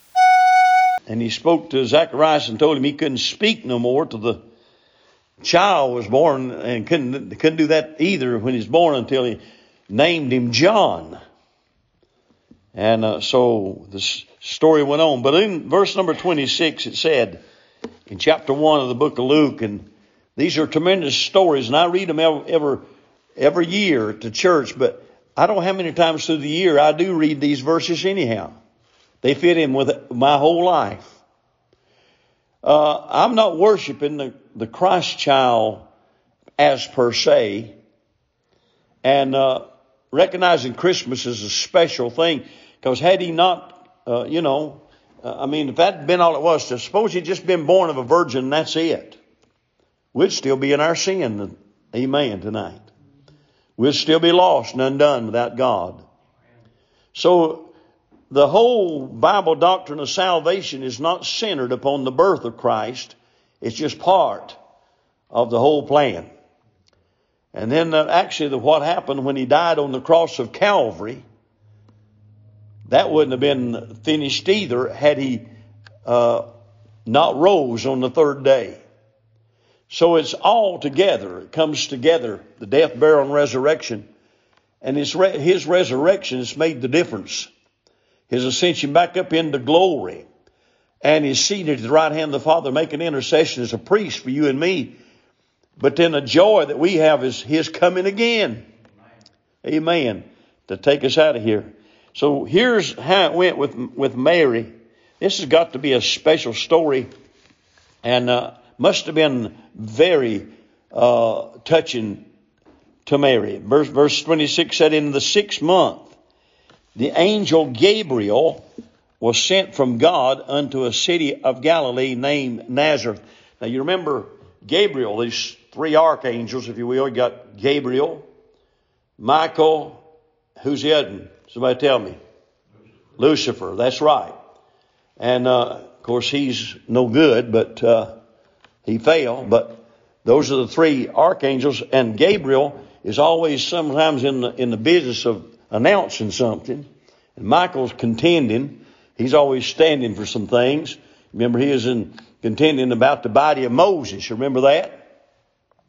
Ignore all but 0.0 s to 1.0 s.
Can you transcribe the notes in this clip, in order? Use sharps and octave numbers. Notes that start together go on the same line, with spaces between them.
F#5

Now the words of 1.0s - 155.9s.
and He spoke to Zacharias and told him he couldn't speak no more till the child was born, and couldn't couldn't do that either when he was born until He named him John. And uh, so the story went on. But in verse number 26, it said in chapter 1 of the book of Luke, and these are tremendous stories, and I read them ever, ever every year to church, but I don't know how many times through the year I do read these verses anyhow. They fit in with my whole life. Uh, I'm not worshiping the, the Christ child as per se, and uh, recognizing Christmas is a special thing. Because had he not, uh, you know, uh, I mean, if that had been all it was, to suppose he'd just been born of a virgin, that's it, we'd still be in our sin. Amen. Tonight. We'd still be lost and undone without God. So the whole Bible doctrine of salvation is not centered upon the birth of Christ. It's just part of the whole plan. And then uh, actually the, what happened when he died on the cross of Calvary, that wouldn't have been finished either had he uh, not rose on the third day. So it's all together. It comes together. The death, burial, and resurrection. And his, re- his resurrection has made the difference. His ascension back up into glory. And he's seated at the right hand of the Father making intercession as a priest for you and me. But then the joy that we have is his coming again. Amen. Amen. To take us out of here. So here's how it went with, with Mary. This has got to be a special story. And, uh, must have been very uh, touching to Mary. Verse, verse 26 said, In the sixth month, the angel Gabriel was sent from God unto a city of Galilee named Nazareth. Now you remember Gabriel, these three archangels, if you will. You got Gabriel, Michael, who's the other? Somebody tell me. Lucifer, that's right. And uh, of course he's no good, but uh, he failed, but those are the three archangels, and Gabriel is always sometimes in the, in the business of announcing something, and Michael's contending. He's always standing for some things. Remember, he is in contending about the body of Moses. Remember that?